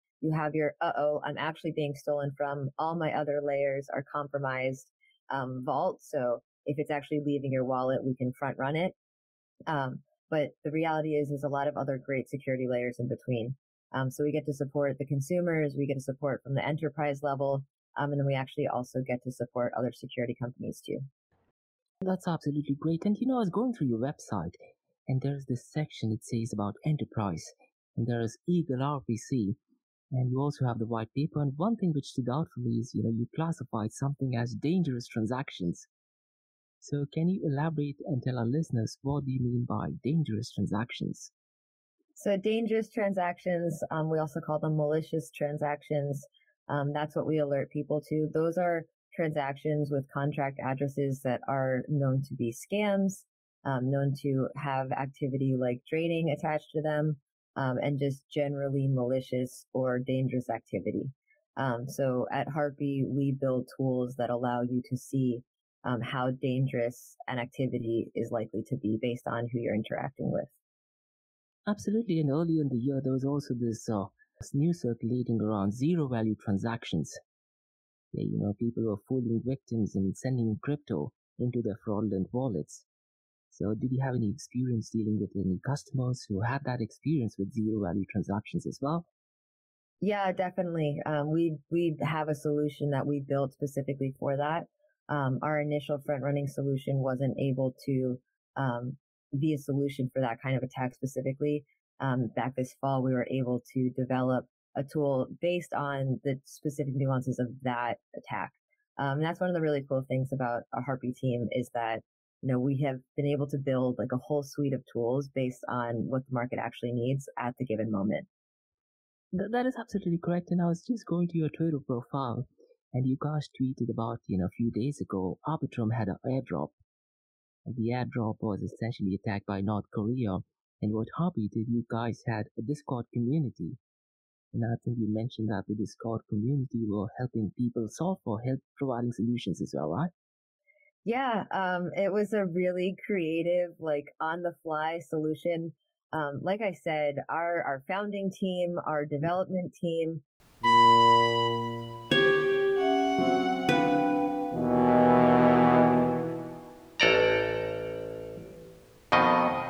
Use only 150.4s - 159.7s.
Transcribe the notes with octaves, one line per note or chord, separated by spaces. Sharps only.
A#2 B5
G4 C#5
C#4 E5 F#5
F#3 C4
D4 B4 F5 G5
D#2 B2 E3
A1 A4 D5 A#5
F2 B2 D#3 D#5